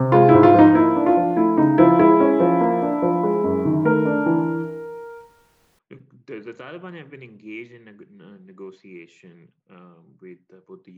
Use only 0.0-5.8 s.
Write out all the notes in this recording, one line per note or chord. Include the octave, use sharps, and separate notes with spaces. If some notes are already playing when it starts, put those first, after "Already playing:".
Already playing: C3
G#3 F4
G#2 E4
F4
F3 D#4
A#3 E4
D4
F4
F3
A3 E4
C#3 D#4
F3 E4
G#3 E4
C#4
F3
A#3
D4
F3
G#3
F#2
D#3
A3 A#4
D4
E3